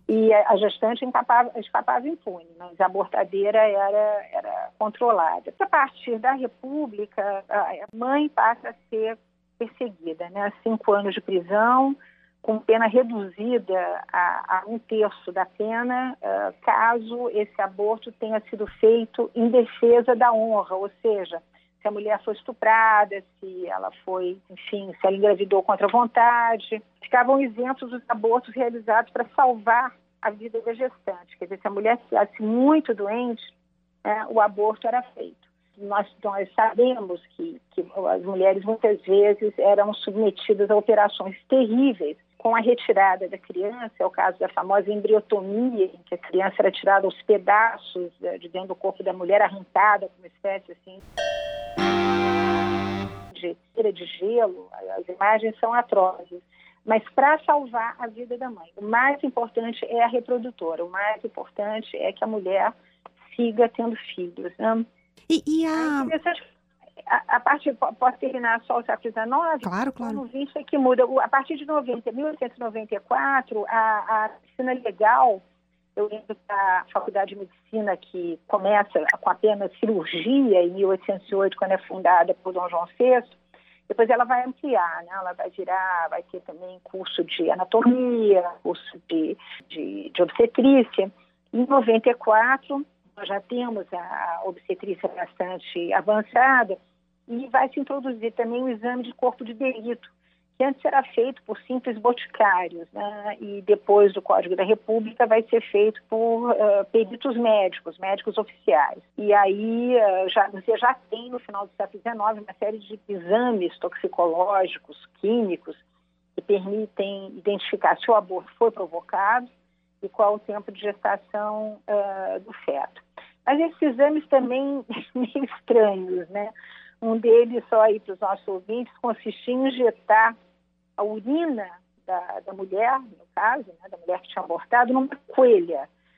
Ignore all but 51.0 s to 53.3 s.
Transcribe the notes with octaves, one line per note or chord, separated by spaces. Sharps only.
D5 E5 F5
G2 F4 F5 G5 D6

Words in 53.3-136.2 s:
de cera de gelo. As imagens são atrozes. Mas para salvar a vida da mãe, o mais importante é a reprodutora, o mais importante é que a mulher siga tendo filhos. Né? E, e a... É interessante a, a parte, posso terminar só o século XIX? Claro, claro. No 20 é que muda. A partir de 90, 1894, a, a medicina legal, eu lembro da Faculdade de Medicina, que começa com apenas cirurgia em 1808, quando é fundada por Dom João VI, depois ela vai ampliar, né? ela vai virar, vai ter também curso de anatomia, curso de, de, de obstetrícia. Em 94, nós já temos a obstetrícia bastante avançada, e vai se introduzir também o exame de corpo de delito, que antes era feito por simples boticários, né? e depois do Código da República vai ser feito por uh, peritos médicos, médicos oficiais. E aí uh, já, você já tem no final do século XIX uma série de exames toxicológicos, químicos, que permitem identificar se o aborto foi provocado e qual o tempo de gestação uh, do feto. Mas esses exames também meio estranhos, né? Um deles, só aí para os nossos ouvintes, consistia em injetar a urina da, da mulher, no caso, né, da mulher que tinha abortado, numa coelha.